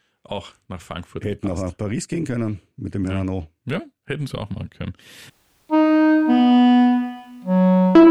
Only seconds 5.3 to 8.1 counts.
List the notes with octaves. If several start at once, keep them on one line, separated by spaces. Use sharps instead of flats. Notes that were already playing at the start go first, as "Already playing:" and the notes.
D#4
B3
F#3
E4